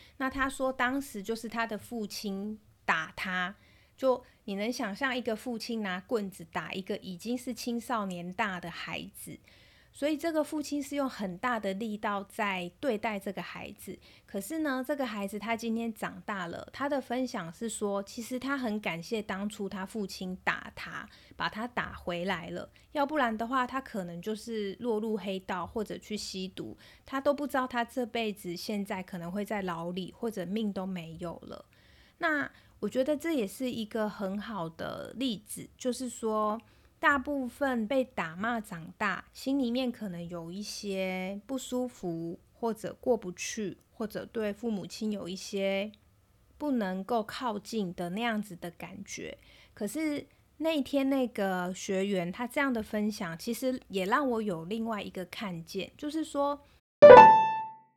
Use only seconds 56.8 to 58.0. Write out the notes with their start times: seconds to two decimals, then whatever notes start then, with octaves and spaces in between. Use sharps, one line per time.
57.02 D5
57.10 B4
57.17 A5